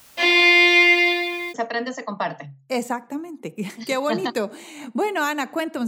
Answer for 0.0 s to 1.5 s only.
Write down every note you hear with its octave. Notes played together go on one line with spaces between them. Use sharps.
F4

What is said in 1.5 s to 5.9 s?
se aprende se comparte. Exactamente. Qué bonito. bueno, Ana, cuéntanos.